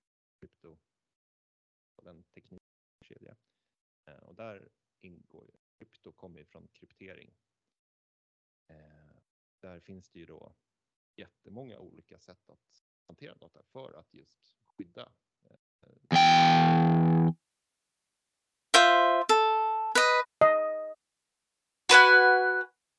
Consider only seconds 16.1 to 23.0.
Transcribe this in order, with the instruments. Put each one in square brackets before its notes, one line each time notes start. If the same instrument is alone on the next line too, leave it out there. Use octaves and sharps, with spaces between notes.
[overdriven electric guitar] E2 G5
[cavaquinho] F4 C5 E5
A4
B4 D#5
[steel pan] D#5
[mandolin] F#4 B4 F#5 G#5